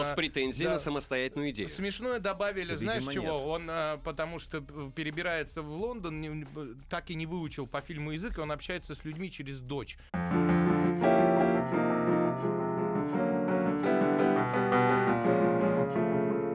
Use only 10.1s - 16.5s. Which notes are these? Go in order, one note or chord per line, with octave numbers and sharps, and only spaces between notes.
F2
D3 F3
F2
D3 F3
F3
A#3 C#4 E4 G4
F3
A#3 C#4 E4 G4
C3
F3 A#3 D#4
C3
F3 A#3 D#4
C3
F3 G#3
C3
F3 G#3
D3
F#3 A#3 C#4
D3
F#3 A#3 C#4
D3
G3 B3 E4
D3
G3 B3 E4
B2
G3 B3
B2
G3 B3
A#2
F3 G#3 C#4
A#2
F3 G#3 C#4
C#3
F3 A3
C#3
F3 A3